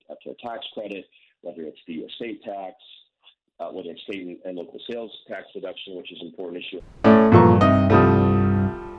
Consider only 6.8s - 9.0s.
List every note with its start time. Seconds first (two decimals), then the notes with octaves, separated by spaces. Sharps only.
7.04 A2 A3 C#4 D5
7.32 E2 G2 A#2 F3 A4 A#5 C#6
7.61 C3 D#4 D#5 E5
7.90 C2 F3 G3 A3 D#6